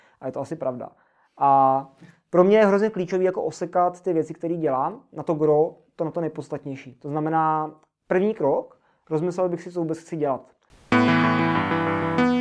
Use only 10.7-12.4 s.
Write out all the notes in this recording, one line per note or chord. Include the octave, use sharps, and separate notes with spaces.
A2 B3
E3
A2
E3
G2
E3
G2
E3
B3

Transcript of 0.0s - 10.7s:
A je to asi pravda. A pro mě je hrozně klíčový jako osekat ty věci, které dělám, na to gro, to na to nejpodstatnější. To znamená, první krok, rozmyslel bych si, co vůbec chci dělat.